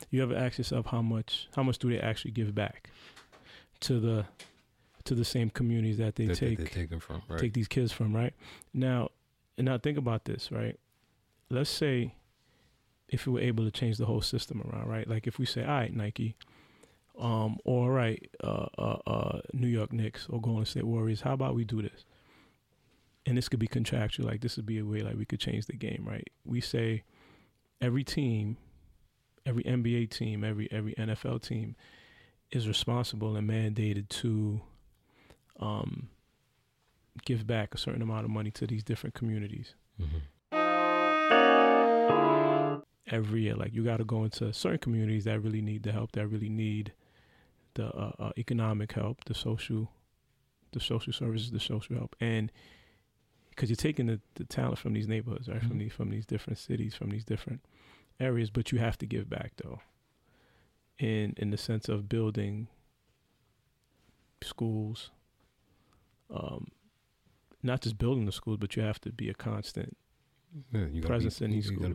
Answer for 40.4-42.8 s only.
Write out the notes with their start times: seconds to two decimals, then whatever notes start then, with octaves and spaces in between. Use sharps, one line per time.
40.53 F3 D#4 F4
41.31 A#3 C#4 F#4 C#5 D5
42.09 D3 E4 F4 G#4